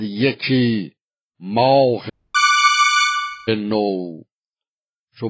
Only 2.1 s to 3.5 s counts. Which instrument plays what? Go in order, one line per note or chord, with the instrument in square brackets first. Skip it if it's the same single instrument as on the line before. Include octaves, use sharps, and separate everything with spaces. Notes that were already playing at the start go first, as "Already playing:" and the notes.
[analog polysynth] D6 F#6 C#7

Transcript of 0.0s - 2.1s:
یکی ماه